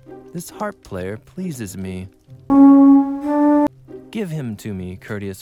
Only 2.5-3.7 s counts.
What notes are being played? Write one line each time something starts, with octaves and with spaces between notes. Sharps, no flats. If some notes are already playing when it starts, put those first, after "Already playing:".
Already playing: C#4
D4